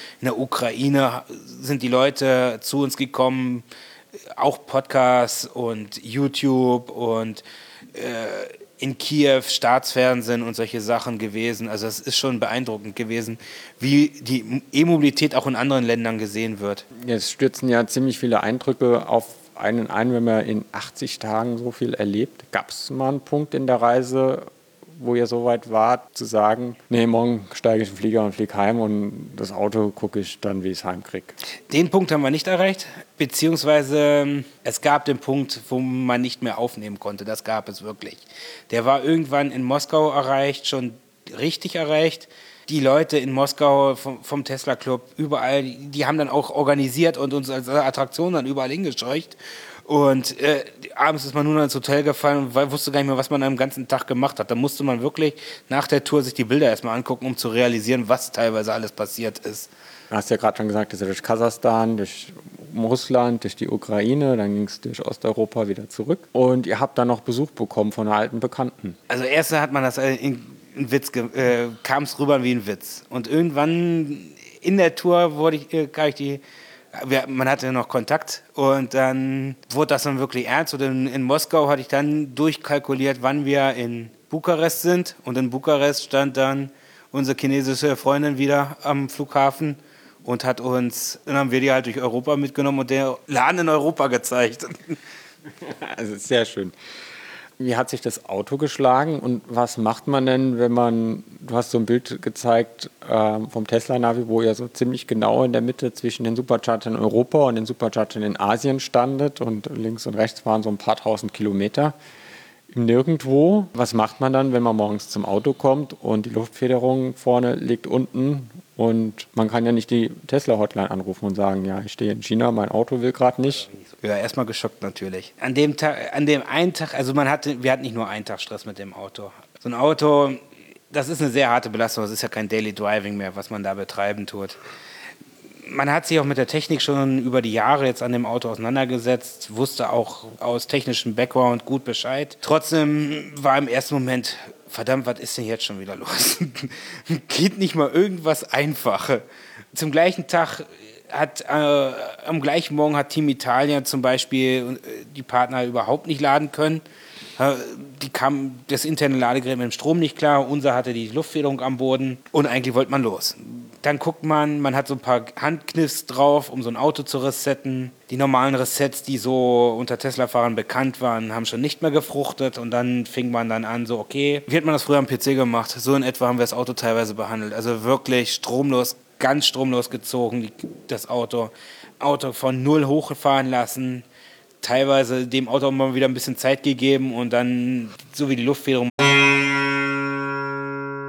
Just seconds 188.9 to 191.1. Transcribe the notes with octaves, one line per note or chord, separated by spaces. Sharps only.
C#3